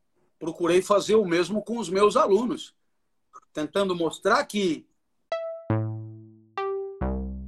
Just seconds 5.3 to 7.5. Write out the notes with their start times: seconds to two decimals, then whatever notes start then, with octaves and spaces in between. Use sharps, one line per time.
5.32 E5
5.70 A2
6.57 G4
7.01 C2